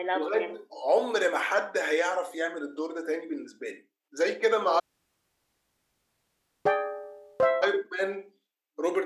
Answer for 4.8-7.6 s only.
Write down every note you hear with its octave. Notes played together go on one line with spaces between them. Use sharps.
G#4 D5 G5
C5 E5